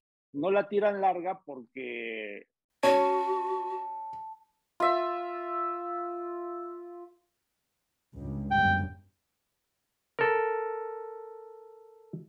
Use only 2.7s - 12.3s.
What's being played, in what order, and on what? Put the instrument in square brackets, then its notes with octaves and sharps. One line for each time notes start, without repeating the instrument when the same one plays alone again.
[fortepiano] C#4 [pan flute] F#4 [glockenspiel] A5
[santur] F4 E5
[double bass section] C#2 G2
[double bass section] G1 F#2 [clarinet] G5
[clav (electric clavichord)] A4 A#4